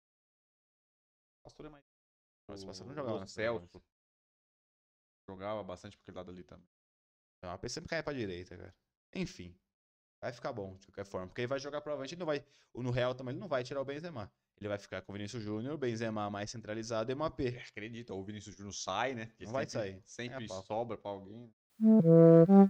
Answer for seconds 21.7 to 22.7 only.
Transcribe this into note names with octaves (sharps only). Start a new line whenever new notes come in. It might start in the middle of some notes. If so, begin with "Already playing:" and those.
A3
E3
G3